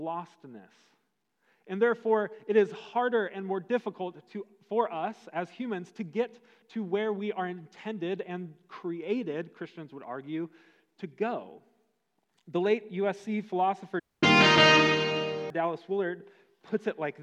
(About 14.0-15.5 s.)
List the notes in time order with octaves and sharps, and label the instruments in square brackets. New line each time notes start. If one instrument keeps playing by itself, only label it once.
[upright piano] D#3 G3 A#3 [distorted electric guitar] F4
[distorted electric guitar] D#4
D#4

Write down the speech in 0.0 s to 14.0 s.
lostness. And therefore, it is harder and more difficult to, for us as humans to get to where we are intended and created, Christians would argue, to go. The late USC philosopher